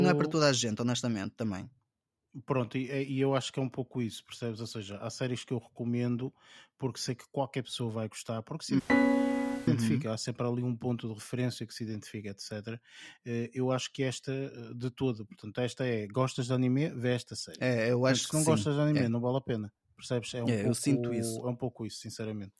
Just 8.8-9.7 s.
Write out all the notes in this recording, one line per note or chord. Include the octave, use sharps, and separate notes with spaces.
B3 C#4 B6